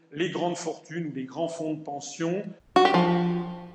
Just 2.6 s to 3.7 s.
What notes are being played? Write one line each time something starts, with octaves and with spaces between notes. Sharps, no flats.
F#4
G4
F3